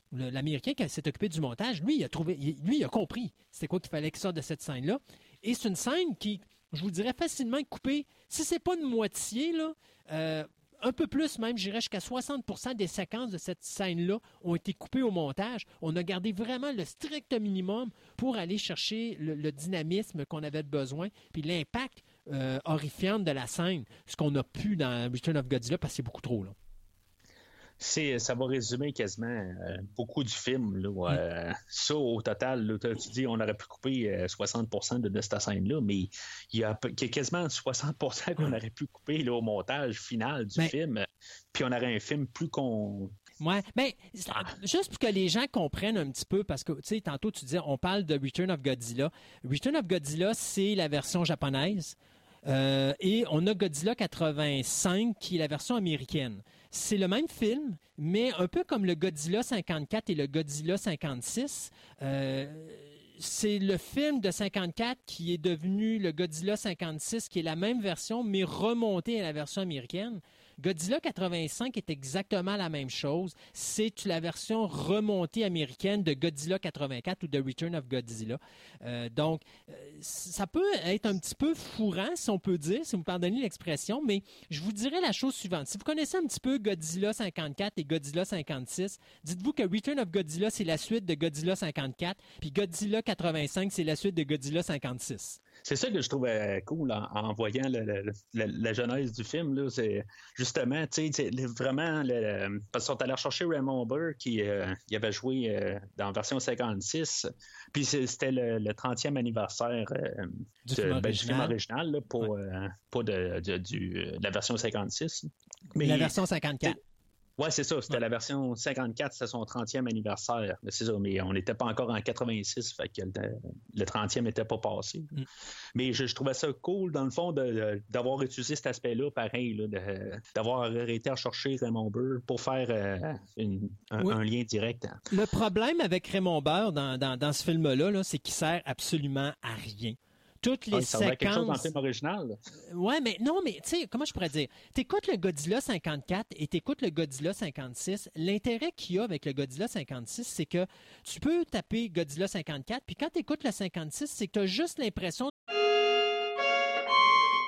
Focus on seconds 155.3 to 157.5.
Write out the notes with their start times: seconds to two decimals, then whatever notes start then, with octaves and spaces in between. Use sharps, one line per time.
155.49 G#4 F5
156.37 C#5 F5
156.88 C6 C#6